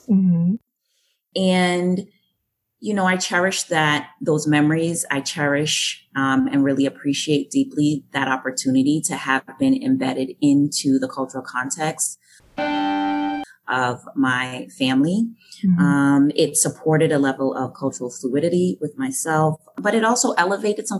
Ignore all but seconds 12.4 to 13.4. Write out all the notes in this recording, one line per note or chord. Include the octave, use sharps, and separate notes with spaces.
D4 G5